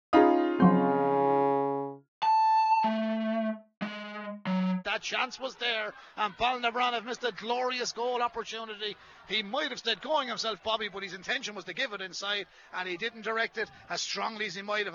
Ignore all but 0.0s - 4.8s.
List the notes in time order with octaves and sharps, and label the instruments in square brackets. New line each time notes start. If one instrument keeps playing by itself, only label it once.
[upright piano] C#4 D#4 F4 [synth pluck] G#4 B5 D#6
[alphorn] C#3 [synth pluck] F3 F#3 C4
[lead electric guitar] A5
A3
G#3
F#3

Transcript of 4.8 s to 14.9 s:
That chance was there. And Ballinabran have missed a glorious goal opportunity. He might have stayed going himself, Bobby, but his intention was to give it inside, and he didn't direct it as strongly as he might have.